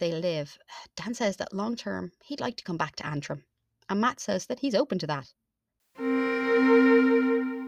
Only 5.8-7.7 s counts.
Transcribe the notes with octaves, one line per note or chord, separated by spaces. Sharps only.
C4 A#4